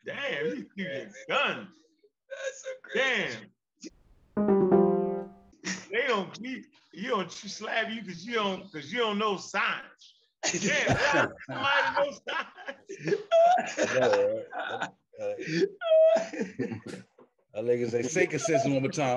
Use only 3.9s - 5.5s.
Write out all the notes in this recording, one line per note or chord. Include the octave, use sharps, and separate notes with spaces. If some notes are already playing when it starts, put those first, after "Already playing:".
G#3
G3
F#3
F3 G3